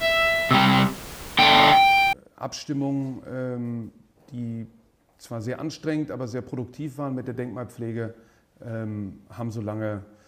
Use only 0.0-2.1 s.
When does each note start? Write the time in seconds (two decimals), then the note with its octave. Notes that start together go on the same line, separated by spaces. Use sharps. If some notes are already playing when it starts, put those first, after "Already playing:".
Already playing: E5
0.51 C3 G3
1.39 D3 A3 G5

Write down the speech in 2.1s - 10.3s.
Abstimmungen, ähm, die zwar sehr anstrengend, aber sehr produktiv waren mit der Denkmalpflege, ähm, haben so lange